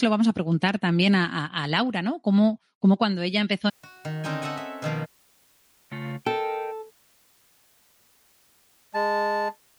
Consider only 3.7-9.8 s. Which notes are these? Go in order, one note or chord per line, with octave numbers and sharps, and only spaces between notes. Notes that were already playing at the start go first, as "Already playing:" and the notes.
F#4
D#3
D3 C4 C#4 D#4 G5 G#5
A4 D#5 E5 F#5 G#5
E5
B2 D#3 F3 A#3
C#3 A3 F4
A4 A#4 D#5 G5
G#3 A5